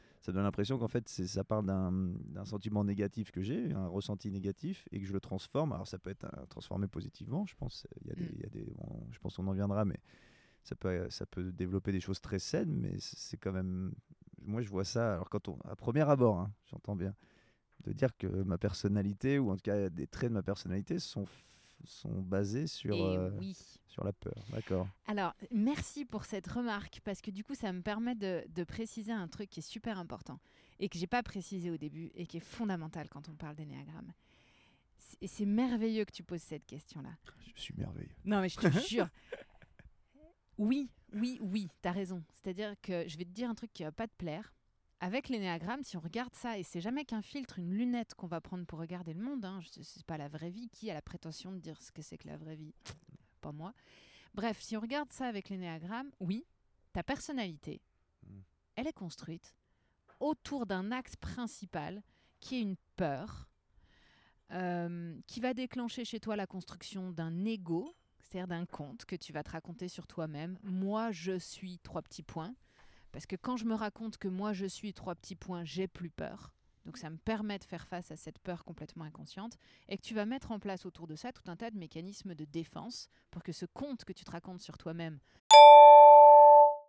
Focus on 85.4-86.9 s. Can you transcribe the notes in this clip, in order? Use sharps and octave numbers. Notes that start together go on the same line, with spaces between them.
D5 A5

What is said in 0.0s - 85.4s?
ça donne l'impression qu'en fait, ça parle d'un, sentiment négatif que j'ai, un ressenti négatif, et que je le transforme. Alors ça peut être transformé positivement, je pense. Il y a des, Mm. il y a des, on- je pense qu'on en viendra, mais ça peut, ça peut développer des choses très saines, mais c'est quand même, moi je vois ça. Alors quand on, à premier abord, hein, j'entends bien de dire que ma personnalité, ou en tout cas des traits de ma personnalité, sont, sont basés sur, euh, oui. sur la peur. D'accord. Alors, merci pour cette remarque, parce que du coup, ça me permet de, de préciser un truc qui est super important et que j'ai pas précisé au début et qui est fondamental quand on parle d'énéagramme. Et c'est merveilleux que tu poses cette question-là. Je suis merveilleux. Non, mais je te jure. Oui, oui, oui, t'as raison. C'est-à-dire que je vais te dire un truc qui va pas te plaire. Avec l'énéagramme, si on regarde ça, et c'est jamais qu'un filtre, une lunette qu'on va prendre pour regarder le monde, hein, c'est pas la vraie vie, qui a la prétention de dire ce que c'est que la vraie vie? Pas moi. Bref, si on regarde ça avec l'énéagramme, oui, ta personnalité, Mm. elle est construite autour d'un axe principal qui est une peur, euh, qui va déclencher chez toi la construction d'un ego, c'est-à-dire d'un conte que tu vas te raconter sur toi-même. Moi, je suis trois petits points. Parce que quand je me raconte que moi, je suis trois petits points, j'ai plus peur. Donc ça me permet de faire face à cette peur complètement inconsciente et que tu vas mettre en place autour de ça tout un tas de mécanismes de défense pour que ce conte que tu te racontes sur toi-même,